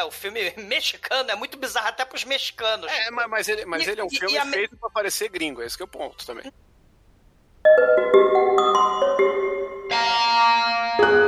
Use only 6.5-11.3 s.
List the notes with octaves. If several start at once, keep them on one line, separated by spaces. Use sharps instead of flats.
D#5
B4
F#4
G4
F#5
D#6
C6
C#5
G4
F5 A#5
G#4 F#6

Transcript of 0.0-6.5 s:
O filme mexicano é muito bizarro até pros mexicanos. É, mas ele, mas e, ele é um e, filme e feito pra parecer gringo, é esse que é o ponto também.